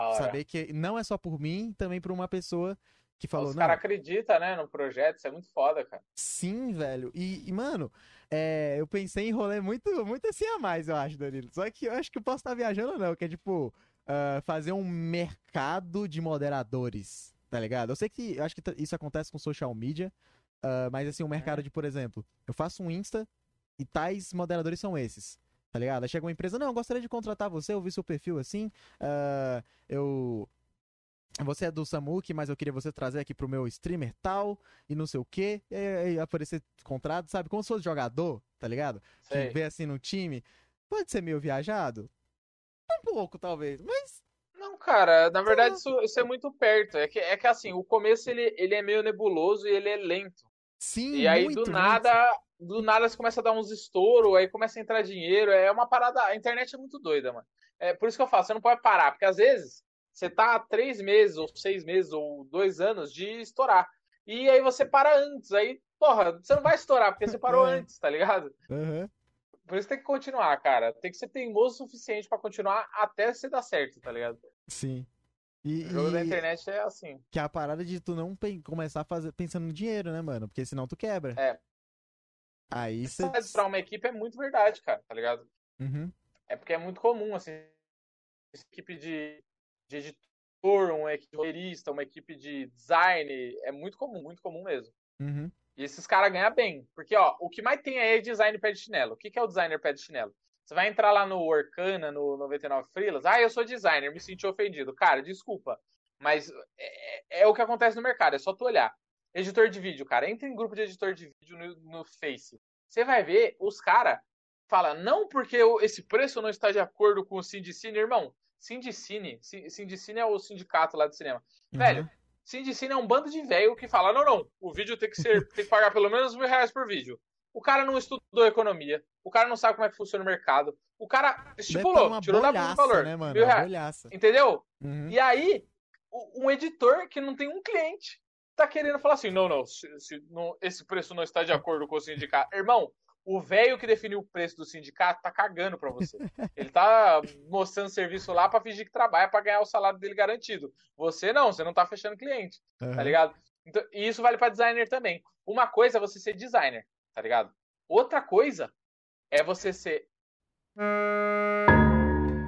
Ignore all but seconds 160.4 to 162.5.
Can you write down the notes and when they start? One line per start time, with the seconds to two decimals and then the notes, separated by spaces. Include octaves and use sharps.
160.78 G#3
161.68 D2 A#5 G#6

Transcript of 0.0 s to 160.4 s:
Saber que não é só por mim, também por uma pessoa que falou, Os caras acreditam, né, no projeto, isso é muito foda, cara. Sim, velho. E, e, mano, é, eu pensei em rolê muito, muito assim a mais, eu acho, Danilo. Só que eu acho que eu posso estar viajando ou não, que é tipo, ah, fazer um mercado de moderadores, tá ligado? Eu sei que eu acho que isso acontece com social media, ah, mas assim, um mercado de, por exemplo, eu faço um Insta e tais moderadores são esses. Tá ligado? Aí chega uma empresa, não, eu gostaria de contratar você, eu vi seu perfil assim, ah, eu você é do Samuki, mas eu queria você trazer aqui pro meu streamer tal, e não sei o quê, e, aí aparecer contrato, sabe? Como se fosse jogador, tá ligado? Que Sei. vê assim no time. Pode ser meio viajado? Um pouco, talvez, mas. Não, cara, na verdade isso, isso é muito perto. É que, é que assim, o começo ele, ele é meio nebuloso e ele é lento. Sim, E aí, muito, do nada, do nada você começa a dar uns estouros, aí começa a entrar dinheiro. É uma parada. A internet é muito doida, mano. É por isso que eu falo, você não pode parar, porque às vezes você tá há três meses, ou seis meses, ou dois anos de estourar. E aí você para antes. Aí, porra, você não vai estourar, porque você parou É. antes, tá ligado? Aham. Por isso tem que continuar, cara. Tem que ser teimoso o suficiente pra continuar até você dar certo, tá ligado? Sim. E, O jogo da e internet é assim. que é a parada de tu não começar a fazer pensando no dinheiro, né, mano? Porque senão tu quebra. É. Aí você. pra uma equipe é muito verdade, cara, tá ligado? Uhum. É porque é muito comum, assim, equipe de, de editor, uma equipe de roteirista, uma equipe de design, é muito comum, muito comum mesmo. Uhum. E esses caras ganham bem. Porque, ó, o que mais tem aí é design pé de chinelo. O que, que é o designer pé de chinelo? Você vai entrar lá no Orkana, no 99 Freelas, ah, eu sou designer, me senti ofendido. Cara, desculpa, mas é, é o que acontece no mercado, é só tu olhar. Editor de vídeo, cara, entra em grupo de editor de vídeo no, no Face. Você vai ver, os caras falam, não porque esse preço não está de acordo com o Sindicine, irmão. Sindicine, Sin- Sindicine é o sindicato lá de cinema. Velho, Uhum. Sindicine é um bando de velho que fala, não, não, o vídeo tem que ser, tem que pagar pelo menos mil reais por vídeo. O cara não estudou economia, o cara não sabe como é que funciona o mercado, o cara estipulou, tirou da bolsa do valor, né, mano? mil reais, bolhaça. entendeu? Uhum. E aí, o- um editor que não tem um cliente tá querendo falar assim, não, não, se, se não- esse preço não está de acordo com o sindicato. Irmão, O velho que definiu o preço do sindicato tá cagando pra você. Ele tá mostrando serviço lá pra fingir que trabalha pra ganhar o salário dele garantido. Você não, você não tá fechando cliente, Aham. tá ligado? Então, e isso vale pra designer também. Uma coisa é você ser designer, tá ligado? Outra coisa é você ser